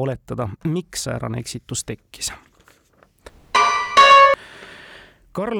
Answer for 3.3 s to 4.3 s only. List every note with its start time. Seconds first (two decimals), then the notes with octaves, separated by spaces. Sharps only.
3.55 B5 D6
3.97 C#5 D5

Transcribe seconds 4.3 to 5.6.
Karl